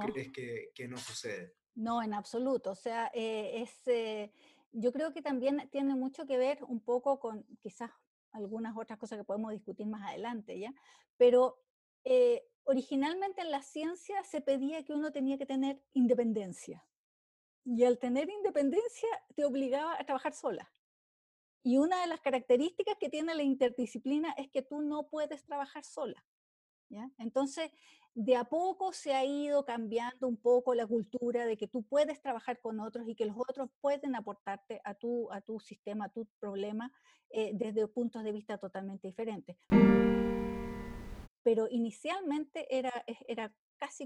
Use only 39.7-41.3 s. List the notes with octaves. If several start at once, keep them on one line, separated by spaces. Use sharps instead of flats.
G3 A#3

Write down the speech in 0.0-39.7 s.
crees que, que, no sucede? No, en absoluto. O sea, eh, es, eh, yo creo que también tiene mucho que ver un poco con quizás algunas otras cosas que podemos discutir más adelante, ¿ya? Pero originalmente en la ciencia se pedía que uno tenía que tener independencia. Y al tener independencia te obligaba a trabajar sola. Y una de las características que tiene la interdisciplina es que tú no puedes trabajar sola. ¿ya? Entonces, de a poco se ha ido cambiando un poco la cultura de que tú puedes trabajar con otros y que los otros pueden aportarte a tu, a tu sistema, a tu problema, eh, desde puntos de vista totalmente diferentes.